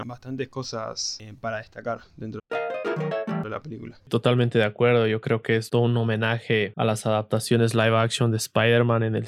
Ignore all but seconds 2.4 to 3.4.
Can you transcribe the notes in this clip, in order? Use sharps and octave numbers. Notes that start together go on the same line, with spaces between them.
A#4 D#5 F5
C5 D#5
E4 F4 G#4 A#4
D#3 F#3 A#4
A4 C#5 E5
E3 G3 A3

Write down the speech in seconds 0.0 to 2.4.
bastantes cosas eh, para destacar dentro